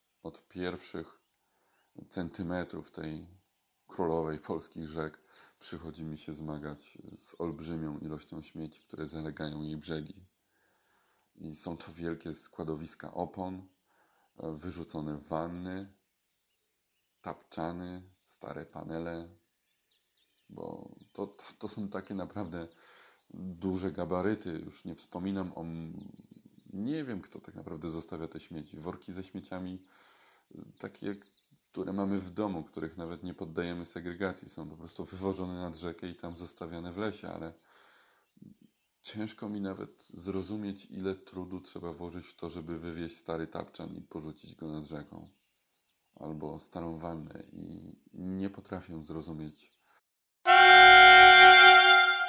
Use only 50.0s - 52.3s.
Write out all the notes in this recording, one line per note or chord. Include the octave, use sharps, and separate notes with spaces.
F#4 F5 G5